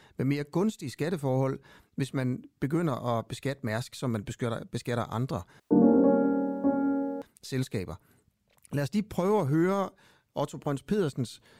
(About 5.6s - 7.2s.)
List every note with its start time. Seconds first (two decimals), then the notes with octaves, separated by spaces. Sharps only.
5.71 D#3 G3 A#3 D4
5.82 C#4
5.93 C4
6.04 C#4
6.64 C#4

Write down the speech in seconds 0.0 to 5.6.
med mere gunstige skatteforhold, hvis man begynder at beskatte Mærsk, som man beskatter, beskatter andre